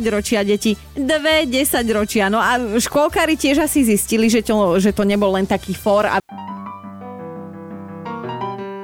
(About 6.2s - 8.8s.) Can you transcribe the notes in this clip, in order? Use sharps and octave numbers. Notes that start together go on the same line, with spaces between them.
G2 G5
A#5
G2 B5
C#6
G2 B5 D6
G2
B3
E3
G2
E3
G2
E3
A#3 A#5 C#6
B2
A#5
G3 G5 B5
G3